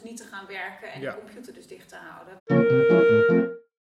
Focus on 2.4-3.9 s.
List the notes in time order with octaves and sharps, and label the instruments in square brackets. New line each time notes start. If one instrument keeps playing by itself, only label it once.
[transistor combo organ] C#3 F3 A#3 C#4 [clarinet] A#4
[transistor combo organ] C3
F3 G#3 C#4 E4
A2
F3 A3 C4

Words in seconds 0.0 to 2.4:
niet te gaan werken en de computer dus dicht te houden.